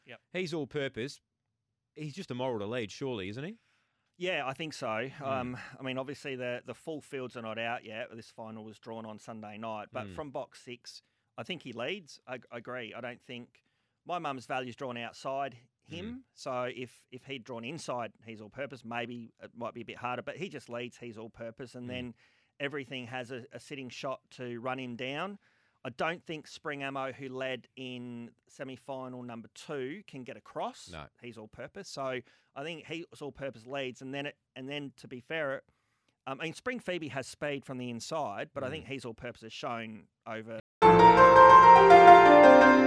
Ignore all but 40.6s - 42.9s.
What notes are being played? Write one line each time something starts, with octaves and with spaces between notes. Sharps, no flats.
A#1 A2 F3 A4 A5
A#4 A#5
C5 C6
C5 C6
C5 C6
A#4 A#5
G4 G5
F4 F5
F4 F5
D4 D5
C4 C5
C4 C5